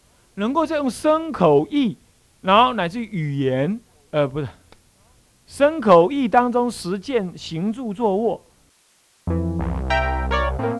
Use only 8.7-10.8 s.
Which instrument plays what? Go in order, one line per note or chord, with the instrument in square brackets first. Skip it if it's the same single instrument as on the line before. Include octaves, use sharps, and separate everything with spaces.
[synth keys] F2 E3
[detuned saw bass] C2
[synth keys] E5 G5 A#5
A#4 C#5 D5
[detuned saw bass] A2 [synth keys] A#3 C4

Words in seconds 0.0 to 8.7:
能够再用身口意，然后乃至语言，呃，不是。身口意当中实践行住坐卧，